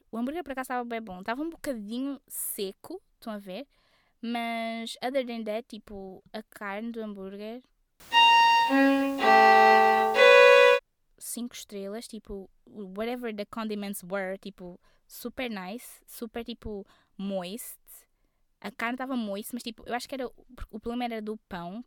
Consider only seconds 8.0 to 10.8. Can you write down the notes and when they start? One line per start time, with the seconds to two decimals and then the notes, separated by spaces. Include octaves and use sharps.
8.12 A#5
8.70 C#4
9.19 A3 G4
10.15 B4 C#5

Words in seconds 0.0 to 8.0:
O hambúrguer para cá estava bem bom. Estava um bocadinho seco, estão a ver? Mas, other than that, tipo, a carne do hambúrguer,